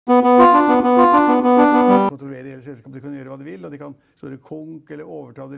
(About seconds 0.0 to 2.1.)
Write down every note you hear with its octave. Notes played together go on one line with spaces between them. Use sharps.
B3
B3
F4
D4
B3
B3
F4
D4
B3
B3
D4
B3
G3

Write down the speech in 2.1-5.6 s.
kontrollerer hele selskapet. De kan gjøre hva de vil, og de kan slå det konk eller overta det